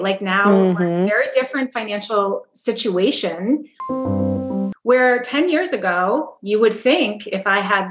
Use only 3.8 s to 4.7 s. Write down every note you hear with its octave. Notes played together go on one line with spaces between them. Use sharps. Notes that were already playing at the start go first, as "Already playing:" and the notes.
Already playing: C6
C4
G2
C4
C4
G3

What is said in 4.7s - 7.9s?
where 10 years ago, you would think if I had